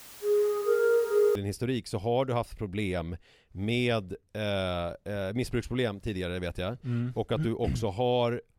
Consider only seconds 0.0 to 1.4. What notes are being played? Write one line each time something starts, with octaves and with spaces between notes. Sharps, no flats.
G#4
A#4
G#4